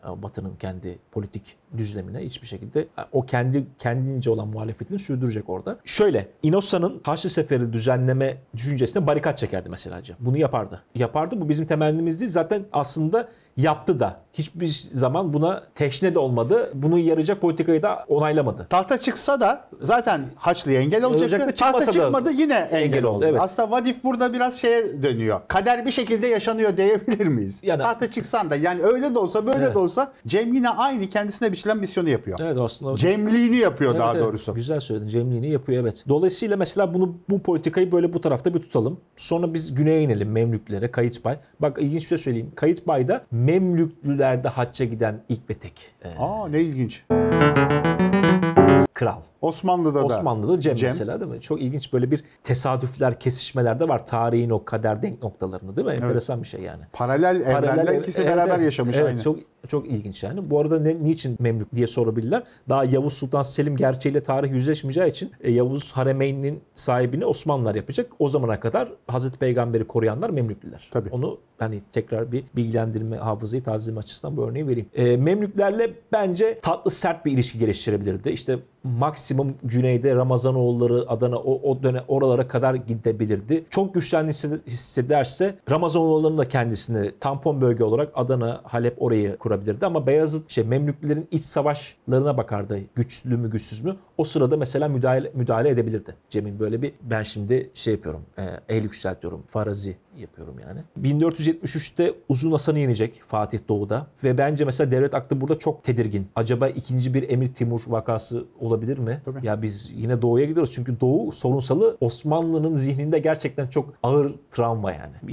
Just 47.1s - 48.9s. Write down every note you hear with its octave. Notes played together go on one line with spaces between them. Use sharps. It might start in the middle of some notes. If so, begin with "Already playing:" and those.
Already playing: E2 B2 A3
E3
D3
C#3
D3
E3
F#3
G3
E3
F#3
E3
G2 D3 F#3 C#4 G4 D5
C#3